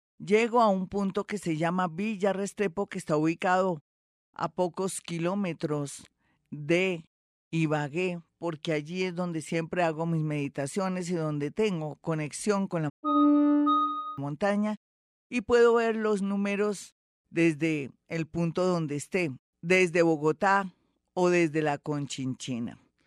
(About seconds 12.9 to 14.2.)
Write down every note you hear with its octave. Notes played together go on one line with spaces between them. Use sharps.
D4 D#6
D#6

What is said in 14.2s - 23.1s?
montaña y puedo ver los números desde el punto donde esté, desde Bogotá o desde la Conchinchina.